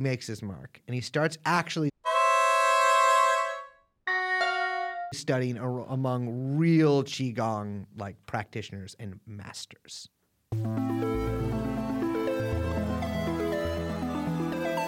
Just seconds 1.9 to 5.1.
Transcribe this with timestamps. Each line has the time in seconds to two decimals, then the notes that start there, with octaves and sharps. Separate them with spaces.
2.06 C5 C#5 E5
4.07 F#4 A#6
4.41 F5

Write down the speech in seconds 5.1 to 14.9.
studying ar- among real qigong like practitioners and masters.